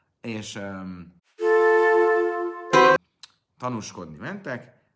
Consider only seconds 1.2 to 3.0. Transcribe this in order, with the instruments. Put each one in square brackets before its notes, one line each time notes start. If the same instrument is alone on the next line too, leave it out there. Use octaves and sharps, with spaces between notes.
[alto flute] F4 [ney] A4
[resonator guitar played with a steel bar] C4 G4 B4 [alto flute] F#4 [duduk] C5 [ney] F#5